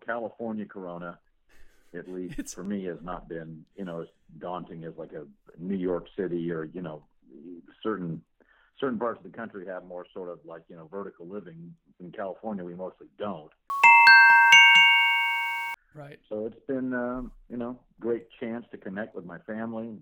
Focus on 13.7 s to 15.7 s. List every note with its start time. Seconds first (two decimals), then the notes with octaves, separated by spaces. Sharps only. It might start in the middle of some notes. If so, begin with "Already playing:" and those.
Already playing: C#6
13.84 A#5 C7 E7
14.07 G6
14.30 A#5
14.52 C#7 F7
14.75 G6 C#7 F7